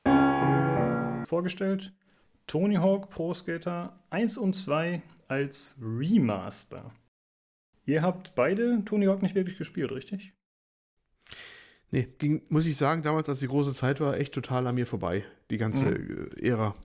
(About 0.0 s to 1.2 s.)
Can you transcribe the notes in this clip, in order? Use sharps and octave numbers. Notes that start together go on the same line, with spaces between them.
C#2 C#4
C#3 E3
A#1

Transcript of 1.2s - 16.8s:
vorgestellt Tony Hawk Pro Skater 1 und 2 als Remaster. Ihr habt beide Tony Hawk nicht wirklich gespielt, richtig? Nee, ging, muss ich sagen, damals, als die große Zeit war, echt total an mir vorbei. Die ganze äh, Ära.